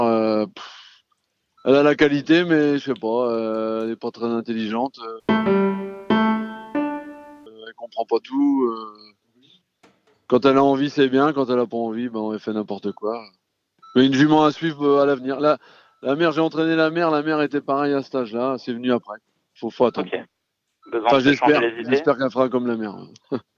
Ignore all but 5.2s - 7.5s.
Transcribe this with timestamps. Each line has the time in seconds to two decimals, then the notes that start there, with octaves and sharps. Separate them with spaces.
5.29 A3
5.46 G3
6.10 A3
6.75 D4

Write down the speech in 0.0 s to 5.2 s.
euh, elle a la qualité, mais je sais pas, elle est pas très intelligente,